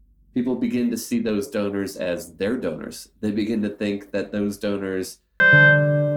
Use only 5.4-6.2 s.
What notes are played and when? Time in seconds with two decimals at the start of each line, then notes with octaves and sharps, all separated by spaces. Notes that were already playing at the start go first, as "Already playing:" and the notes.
Already playing: G3 C5
5.52 D3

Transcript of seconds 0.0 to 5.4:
People begin to see those donors as their donors. They begin to think that those donors